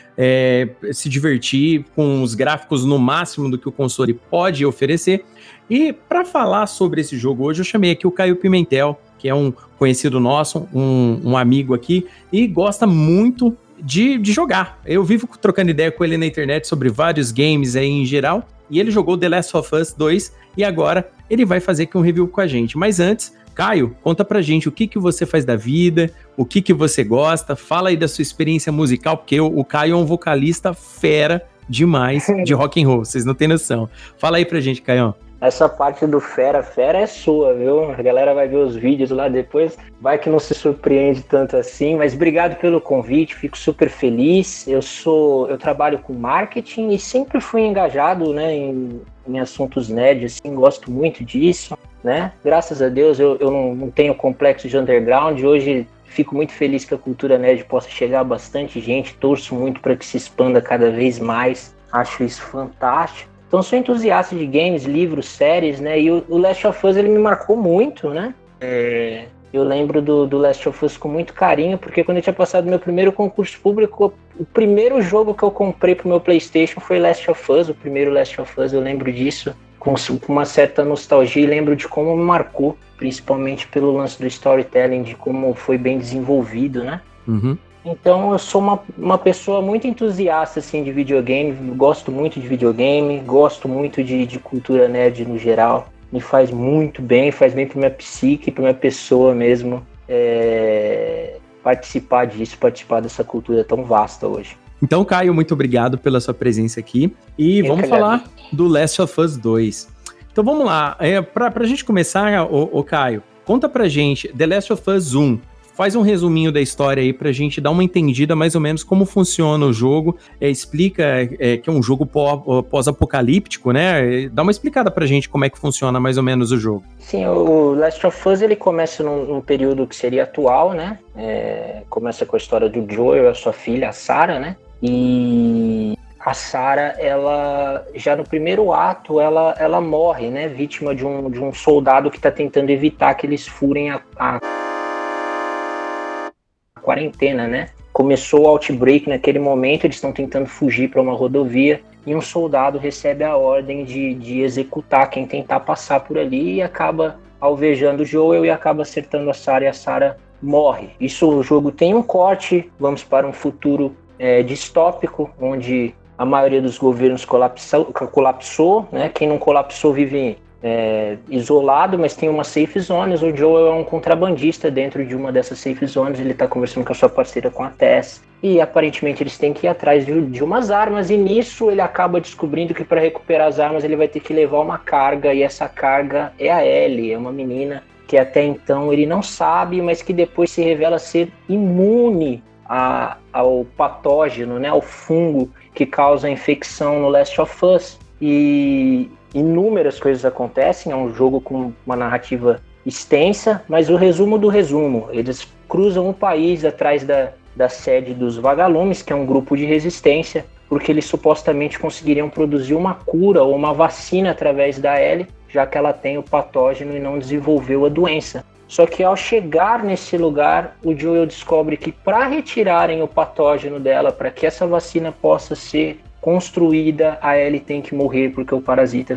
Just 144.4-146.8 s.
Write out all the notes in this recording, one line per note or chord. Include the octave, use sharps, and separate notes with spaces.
C4 D#4 F4 G#4 D5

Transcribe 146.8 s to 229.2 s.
quarentena, né? Começou o outbreak naquele momento, eles estão tentando fugir para uma rodovia e um soldado recebe a ordem de, de executar quem tentar passar por ali e acaba alvejando o Joel e acaba acertando a Sarah e a Sarah morre. Isso o jogo tem um corte, vamos para um futuro é, distópico, onde a maioria dos governos colapsou, colapsou né? Quem não colapsou vive é, isolado, mas tem uma safe zones. O Joel é um contrabandista dentro de uma dessas safe zones. Ele está conversando com a sua parceira, com a Tess. E aparentemente eles têm que ir atrás de, de umas armas. E nisso ele acaba descobrindo que para recuperar as armas ele vai ter que levar uma carga. E essa carga é a Ellie, é uma menina que até então ele não sabe, mas que depois se revela ser imune a, ao patógeno, né, ao fungo que causa a infecção no Last of Us. E inúmeras coisas acontecem, é um jogo com uma narrativa extensa, mas o resumo do resumo, eles cruzam o país atrás da, da sede dos vagalumes, que é um grupo de resistência, porque eles supostamente conseguiriam produzir uma cura ou uma vacina através da Ellie, já que ela tem o patógeno e não desenvolveu a doença. Só que ao chegar nesse lugar, o Joel descobre que para retirarem o patógeno dela, para que essa vacina possa ser construída, a Ellie tem que morrer porque o parasita